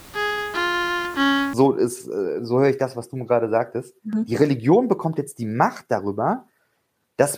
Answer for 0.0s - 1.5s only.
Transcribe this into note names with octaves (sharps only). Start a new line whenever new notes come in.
G#4
F4
C#4